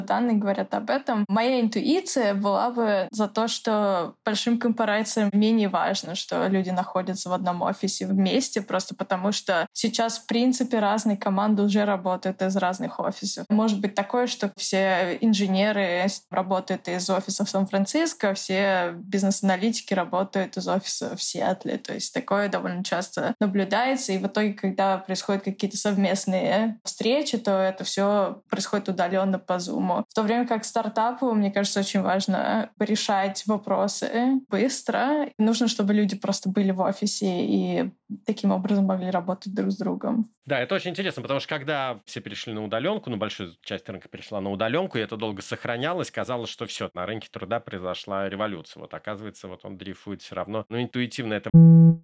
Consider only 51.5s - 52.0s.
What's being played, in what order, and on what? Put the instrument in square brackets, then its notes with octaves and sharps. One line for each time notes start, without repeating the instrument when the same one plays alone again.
[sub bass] E3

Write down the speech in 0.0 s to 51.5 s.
данные говорят об этом. Моя интуиция была бы за то, что большим корпорациям менее важно, что люди находятся в одном офисе вместе, просто потому что сейчас, в принципе, разные команды уже работают из разных офисов. Может быть такое, что все инженеры работают из офиса в Сан-Франциско, все бизнес-аналитики работают из офиса в Сиэтле. То есть такое довольно часто наблюдается, и в итоге, когда происходят какие-то совместные встречи, то это все происходит удаленно по Zoom. В то время как стартапу, мне кажется, очень важно решать вопросы вопросы быстро. Нужно, чтобы люди просто были в офисе и таким образом могли работать друг с другом. Да, это очень интересно, потому что когда все перешли на удаленку, ну, большая часть рынка перешла на удаленку, и это долго сохранялось, казалось, что все, на рынке труда произошла революция. Вот оказывается, вот он дрейфует все равно. Ну, интуитивно это